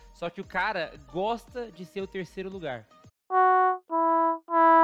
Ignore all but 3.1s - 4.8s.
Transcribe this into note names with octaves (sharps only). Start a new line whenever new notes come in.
F#4
E4
E4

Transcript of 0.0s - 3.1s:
Só que o cara gosta de ser o terceiro lugar.